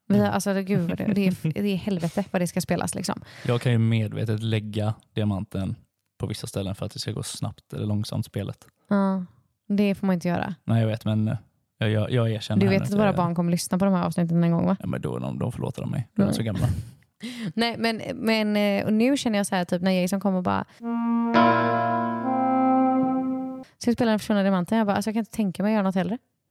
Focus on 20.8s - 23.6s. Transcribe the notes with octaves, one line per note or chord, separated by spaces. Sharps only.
A#3
A#2 E4 F4
C4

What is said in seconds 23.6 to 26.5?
ska vi spela den försvunna diamanten? Jag bara, alltså, jag kan inte tänka mig att göra något hellre.